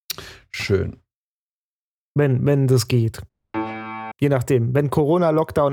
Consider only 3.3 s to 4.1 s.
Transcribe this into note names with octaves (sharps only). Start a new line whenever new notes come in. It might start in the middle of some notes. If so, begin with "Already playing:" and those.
A2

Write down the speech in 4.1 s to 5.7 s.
Je nachdem. Wenn Corona-Lockdown